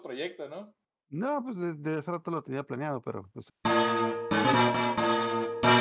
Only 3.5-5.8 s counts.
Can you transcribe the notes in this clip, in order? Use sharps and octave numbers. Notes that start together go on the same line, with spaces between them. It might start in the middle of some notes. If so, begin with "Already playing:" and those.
A2
G#2
B2
A#2
A#2
A2
A#2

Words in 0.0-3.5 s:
proyecto, ¿no? No, pues desde hace rato lo tenía planeado, pero pues